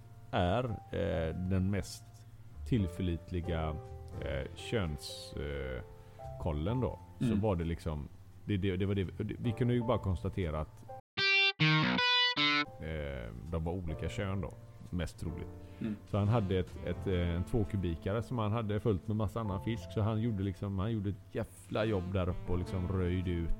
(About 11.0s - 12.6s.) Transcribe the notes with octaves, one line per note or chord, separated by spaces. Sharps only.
G4
D#3
B1
B4
D3